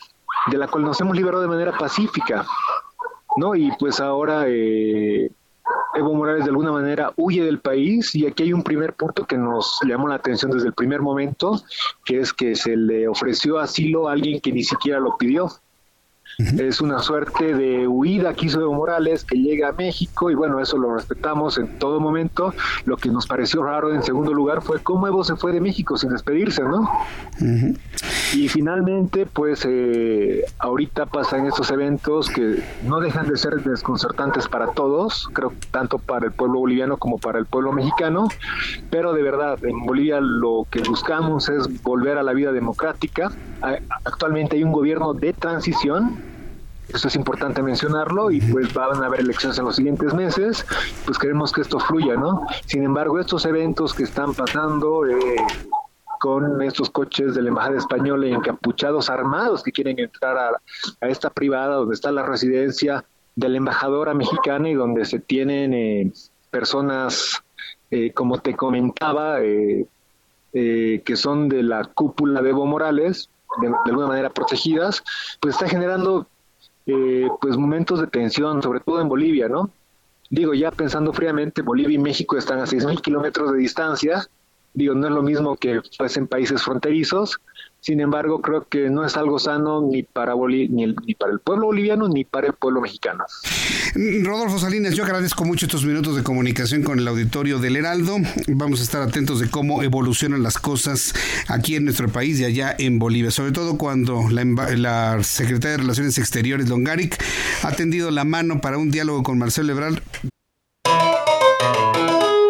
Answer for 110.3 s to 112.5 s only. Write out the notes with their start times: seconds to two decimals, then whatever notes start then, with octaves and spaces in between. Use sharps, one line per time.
110.85 E3
111.00 E4
111.12 D4
111.27 D#4
111.41 C5
111.60 B2
111.74 A2
111.94 E3
112.08 E4
112.21 G#4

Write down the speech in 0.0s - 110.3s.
de la cual nos hemos liberado de manera pacífica, ¿no? Y pues ahora eh, Evo Morales de alguna manera huye del país y aquí hay un primer punto que nos llamó la atención desde el primer momento, que es que se le ofreció asilo a alguien que ni siquiera lo pidió. Es una suerte de huida que hizo Evo Morales, que llega a México y bueno, eso lo respetamos en todo momento. Lo que nos pareció raro en segundo lugar fue cómo Evo se fue de México sin despedirse, ¿no? Y finalmente, pues eh, ahorita pasan estos eventos que no dejan de ser desconcertantes para todos, creo tanto para el pueblo boliviano como para el pueblo mexicano, pero de verdad, en Bolivia lo que buscamos es volver a la vida democrática. Actualmente hay un gobierno de transición, eso es importante mencionarlo y pues van a haber elecciones en los siguientes meses, pues queremos que esto fluya, ¿no? Sin embargo, estos eventos que están pasando, eh, con estos coches de la Embajada Española y encapuchados armados que quieren entrar a, esta privada donde está la residencia de la embajadora mexicana y donde se tienen eh, personas, eh, como te comentaba, eh, que son de la cúpula de Evo Morales, de, de alguna manera protegidas, pues está generando pues momentos de tensión, sobre todo en Bolivia, ¿no? Digo, ya pensando fríamente, Bolivia y México están a 6.000 kilómetros de distancia, Digo, no es lo mismo que pues, en países fronterizos, sin embargo, creo que no es algo sano ni para, ni, ni, para el pueblo boliviano ni para el pueblo mexicano. Rodolfo Salinas, yo agradezco mucho estos minutos de comunicación con el auditorio del Heraldo. Vamos a estar atentos de cómo evolucionan las cosas aquí en nuestro país y allá en Bolivia, sobre todo cuando la, la Secretaria de Relaciones Exteriores, Longaric, ha tendido la mano para un diálogo con Marcelo Ebrard,